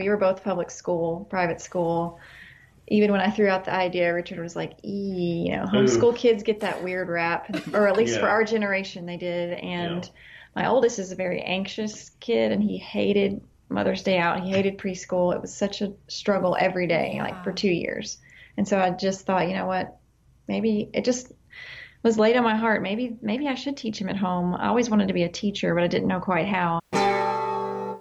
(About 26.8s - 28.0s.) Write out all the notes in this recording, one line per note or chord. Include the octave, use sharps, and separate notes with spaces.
B2 G3 A4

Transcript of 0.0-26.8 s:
We were both public school, private school. Even when I threw out the idea, Richard was like, "E, you know, homeschool kids get that weird rap, or at least for our generation, they did." And Yeah. My oldest is a very anxious kid, and he hated Mother's Day out. He hated preschool. It was such a struggle every day, like for two years. And so I just thought, you know what? Maybe it just was laid on my heart. Maybe maybe I should teach him at home. I always wanted to be a teacher, but I didn't know quite how.